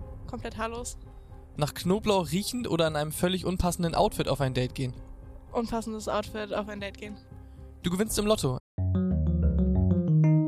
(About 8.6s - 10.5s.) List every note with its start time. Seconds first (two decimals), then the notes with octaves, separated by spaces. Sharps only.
8.78 F#2
8.95 F#3
9.11 D#2
9.27 F3
9.43 C#2
9.59 F#3
9.75 F#2
9.91 F3
10.08 D#3
10.24 D#4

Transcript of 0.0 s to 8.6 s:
Komplett haarlos. Nach Knoblauch riechend oder in einem völlig unpassenden Outfit auf ein Date gehen? Unpassendes Outfit auf ein Date gehen. Du gewinnst im Lotto.